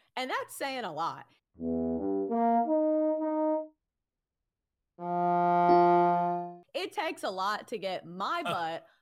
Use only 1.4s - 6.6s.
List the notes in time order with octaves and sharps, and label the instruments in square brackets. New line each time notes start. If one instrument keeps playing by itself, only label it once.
[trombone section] E2
G2
A#3
D#4
D#4
[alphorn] F3
[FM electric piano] F4